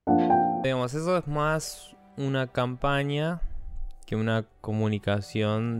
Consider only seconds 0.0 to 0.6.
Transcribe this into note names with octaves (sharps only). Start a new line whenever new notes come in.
F3 A#3 D4 F#5
G5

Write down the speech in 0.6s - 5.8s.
digamos, eso es más una campaña que una comunicación